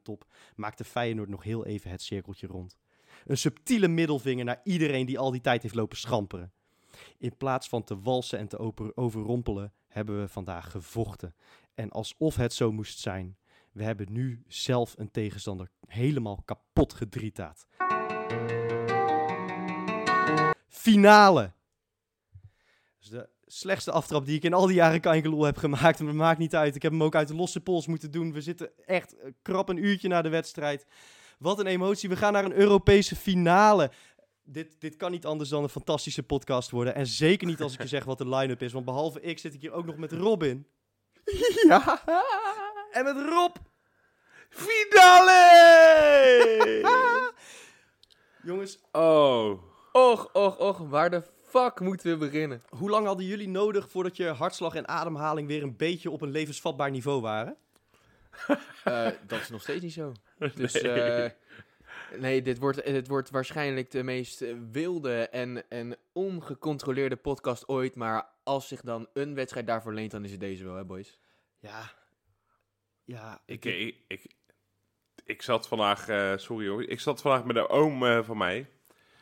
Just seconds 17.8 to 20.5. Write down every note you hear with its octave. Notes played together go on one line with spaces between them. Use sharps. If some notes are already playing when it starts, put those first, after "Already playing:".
Already playing: C4 F#4
A3
A3
A#2
A#2
A#2
C4 G4
D#4
F#3
F#3
F#3
A3
B3 F#4
D#3
F#4